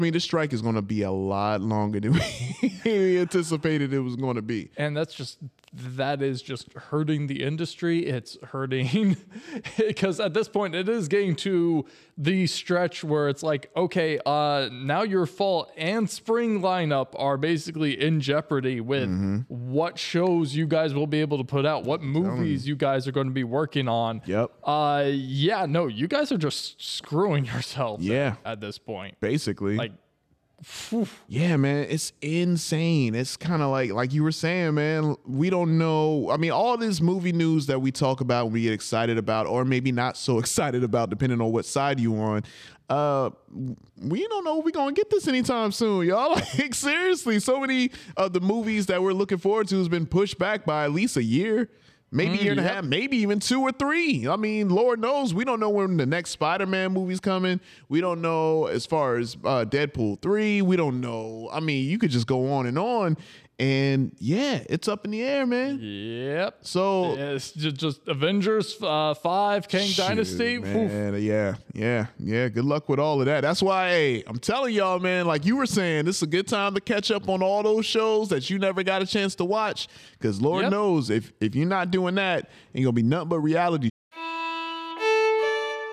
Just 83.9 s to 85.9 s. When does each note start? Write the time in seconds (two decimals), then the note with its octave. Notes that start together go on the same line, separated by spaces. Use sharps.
84.15 E4
84.98 A4
85.40 D5